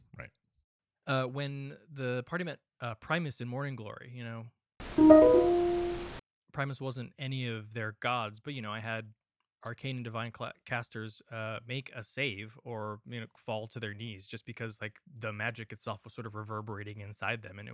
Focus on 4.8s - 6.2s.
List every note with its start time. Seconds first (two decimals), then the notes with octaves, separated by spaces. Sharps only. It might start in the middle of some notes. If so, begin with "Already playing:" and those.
4.98 D#4
5.10 D#5
5.22 B4
5.34 F4